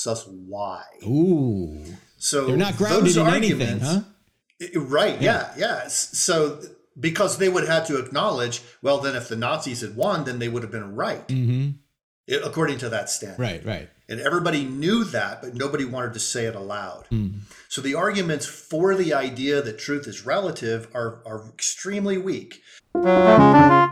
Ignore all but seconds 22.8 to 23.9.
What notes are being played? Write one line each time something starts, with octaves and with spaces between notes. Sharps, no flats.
F4
F#3
F4
A3
C#3 G#3
D4
C#3
F4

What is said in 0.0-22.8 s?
us why." Ooh, so they're not grounded in anything, huh? Right. Yeah. yeah. So because they would have to acknowledge, well, then if the Nazis had won, then they would have been right, mm-hmm. according to that standard. Right. Right. And everybody knew that, but nobody wanted to say it aloud. Mm. So the arguments for the idea that truth is relative are, are extremely weak.